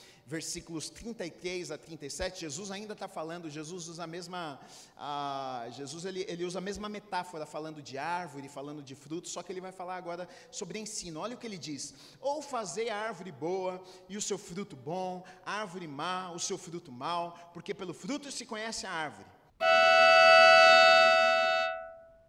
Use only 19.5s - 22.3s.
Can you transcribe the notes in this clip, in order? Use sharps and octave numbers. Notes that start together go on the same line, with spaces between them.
E5 F#5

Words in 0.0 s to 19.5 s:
versículos 33 a 37, Jesus ainda está falando, Jesus usa a mesma, uh, Jesus ele, ele usa a mesma metáfora, falando de árvore, falando de frutos, só que ele vai falar agora sobre ensino. Olha o que ele diz: ou fazer a árvore boa e o seu fruto bom, a árvore má, o seu fruto mau, porque pelo fruto se conhece a árvore.